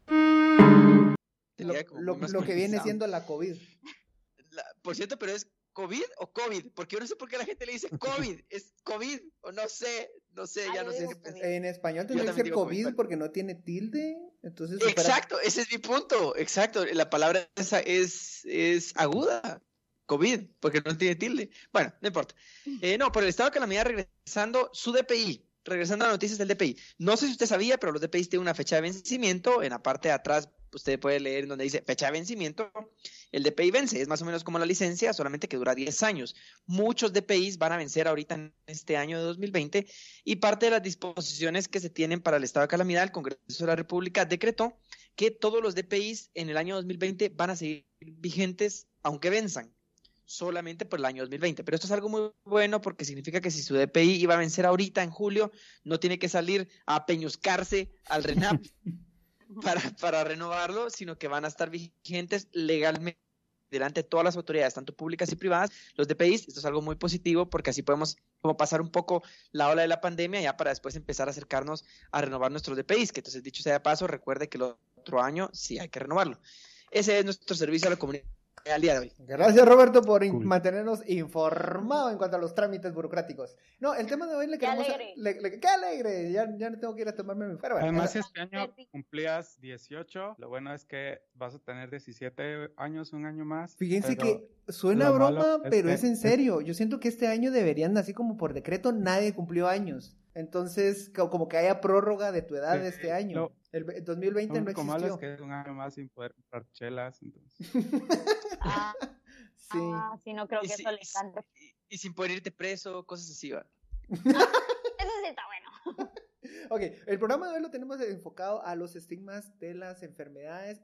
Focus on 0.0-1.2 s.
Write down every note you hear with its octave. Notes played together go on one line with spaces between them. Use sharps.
D#4
D3 G3 G#3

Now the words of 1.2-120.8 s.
tendría como lo- muy lo que viene siendo la COVID. La- por cierto, pero es COVID o COVID, porque yo no sé por qué la gente le dice COVID, es COVID, o no sé, no sé, ya no sé qué. En español tendría que ser COVID COVID. porque no tiene tilde, entonces... supera- Exacto, ese es mi punto, exacto, la palabra esa es, es aguda, COVID, porque no tiene tilde. Bueno, no importa. Eh, no, por el estado de calamidad regresando su DPI, regresando a las noticias del DPI. No sé si usted sabía, pero los DPI tienen una fecha de vencimiento, en la parte de atrás usted puede leer donde dice fecha de vencimiento, el DPI vence, es más o menos como la licencia, solamente que dura 10 años. Muchos DPIs van a vencer ahorita en este año de 2020 y parte de las disposiciones que se tienen para el estado de calamidad, el Congreso de la República decretó que todos los DPIs en el año 2020 van a seguir vigentes aunque venzan solamente por el año 2020. Pero esto es algo muy bueno porque significa que si su DPI iba a vencer ahorita en julio, no tiene que salir a peñuscarse al RENAP para, para renovarlo, sino que van a estar vigentes legalmente delante de todas las autoridades, tanto públicas y privadas, los DPIs, esto es algo muy positivo porque así podemos como pasar un poco la ola de la pandemia ya para después empezar a acercarnos a renovar nuestros DPIs, que entonces dicho sea de paso, recuerde que el otro año sí hay que renovarlo. Ese es nuestro servicio a la comunidad al día de hoy. Gracias Roberto por in- Cool. mantenernos informados en cuanto a los trámites burocráticos. No, el tema de hoy le Qué queremos... alegre. le- le- ¡Qué alegre! Ya, ya no tengo que ir a tomarme mi fuera. Además, este año cumplías 18. Lo bueno es que vas a tener 17 años, un año más. Fíjense pero que suena lo broma, es pero que- es en serio. Yo siento que este año deberían, así como por decreto, nadie cumplió años. Entonces, co- como que haya prórroga de tu edad Sí, este año. lo- El ve- 2020 Lo no único malo es existió. que es un año más sin poder comprar chelas. Entonces. Ah, Sí. ah, sí, no creo Y que si- eso le encante. y, y sin poder irte preso, cosas así, va. Eso sí está bueno. ok, el programa de hoy lo tenemos enfocado a los estigmas de las enfermedades.